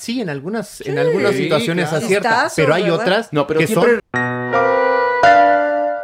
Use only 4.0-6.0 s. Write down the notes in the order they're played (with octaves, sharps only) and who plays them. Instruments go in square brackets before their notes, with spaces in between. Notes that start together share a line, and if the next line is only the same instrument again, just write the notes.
[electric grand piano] B2 A#6
[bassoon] C4 [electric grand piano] A#4 F5 D6 [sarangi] B4
[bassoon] D4 [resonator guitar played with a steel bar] F5 [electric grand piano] F#6 A6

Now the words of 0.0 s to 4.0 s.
Sí, en algunas, en algunas Sí, situaciones claro. acierta, pero hay ¿verdad? otras No, pero que siempre son...